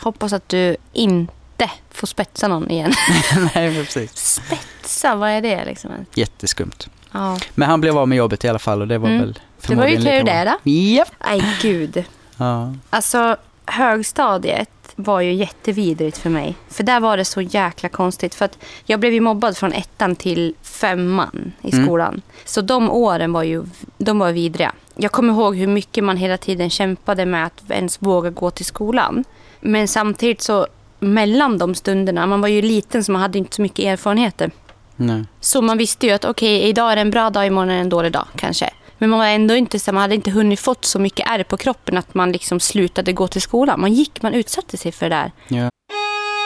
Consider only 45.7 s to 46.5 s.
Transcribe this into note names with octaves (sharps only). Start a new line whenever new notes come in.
G#4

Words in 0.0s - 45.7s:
Hoppas att du inte får spetsa någon igen. Nej men precis. Spetsa, vad är det liksom? Jätteskumt. Ja. Men han blev av med jobbet i alla fall och det var Mm. väl Det var ju förmodligen tur det då. Japp. Nej, gud. Ja. Alltså, högstadiet var ju jättevidrigt för mig. För där var det så jäkla konstigt. För att jag blev ju mobbad från ettan till femman i Mm. skolan. Så de åren var ju de var vidriga. Jag kommer ihåg hur mycket man hela tiden kämpade med att ens våga gå till skolan. Men samtidigt så mellan de stunderna, man var ju liten så man hade inte så mycket erfarenheter. Nej. Så man visste ju att okej, idag är det en bra dag, imorgon är det en dålig dag kanske. Men man var ändå inte så, man hade inte hunnit fått så mycket ärr på kroppen att man liksom slutade gå till skolan. Man gick, man utsatte sig för det där Ja.